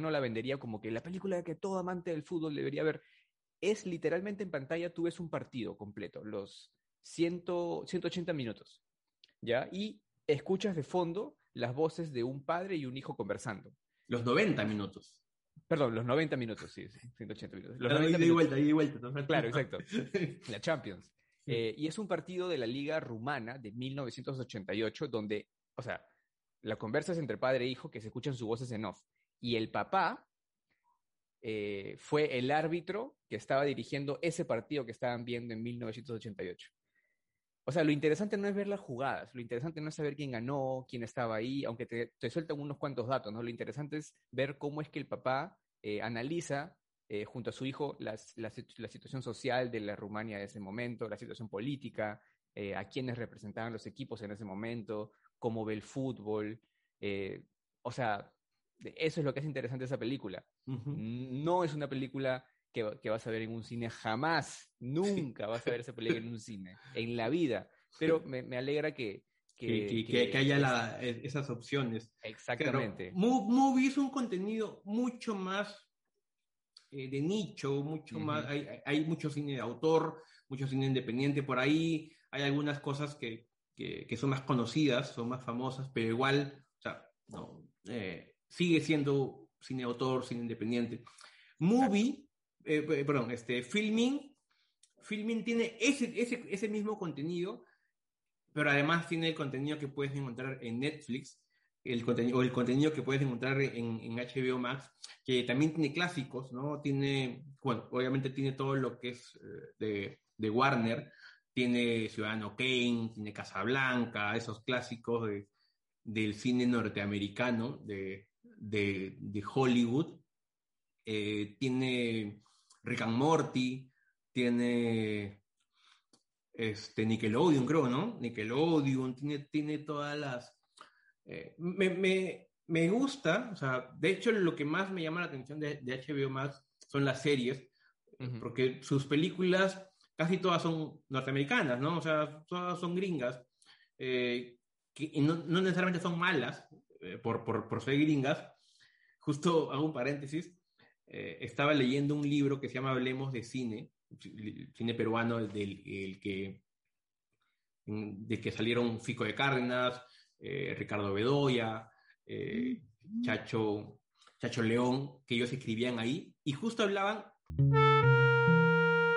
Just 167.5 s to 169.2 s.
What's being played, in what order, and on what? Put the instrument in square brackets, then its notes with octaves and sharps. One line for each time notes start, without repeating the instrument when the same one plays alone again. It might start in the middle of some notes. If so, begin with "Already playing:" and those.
Already playing: [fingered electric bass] D#2
C#3
[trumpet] A4
[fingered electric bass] C3 [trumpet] A#4
[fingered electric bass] E3